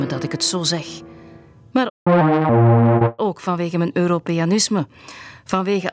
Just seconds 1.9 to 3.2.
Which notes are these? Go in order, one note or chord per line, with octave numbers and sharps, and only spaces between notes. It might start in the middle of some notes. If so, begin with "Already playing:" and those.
F3
D#3
A#2
A#2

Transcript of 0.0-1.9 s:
me dat ik het zo zeg. Maar